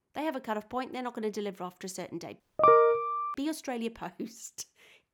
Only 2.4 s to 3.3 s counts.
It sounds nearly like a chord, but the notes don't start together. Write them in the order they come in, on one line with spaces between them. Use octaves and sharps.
D#5 D6 A#4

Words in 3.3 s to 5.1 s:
Be Australia Post.